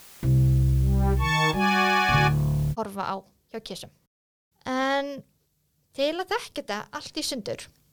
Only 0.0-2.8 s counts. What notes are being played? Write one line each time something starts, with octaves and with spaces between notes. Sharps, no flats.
C2
G3
D#3 A5 C#6
G3 F#4 D5 G#5
D1 D3